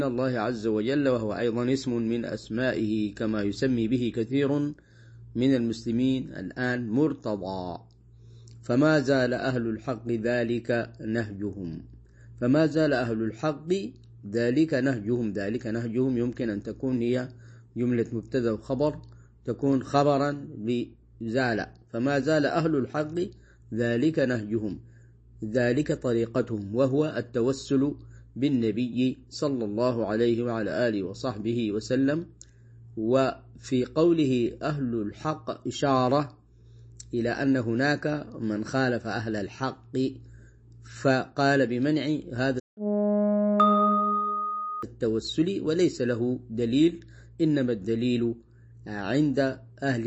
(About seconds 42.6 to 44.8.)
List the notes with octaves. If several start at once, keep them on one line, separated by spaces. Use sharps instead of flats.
G#3
D#6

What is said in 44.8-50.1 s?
التوسل وليس له دليل إنما الدليل عند أهل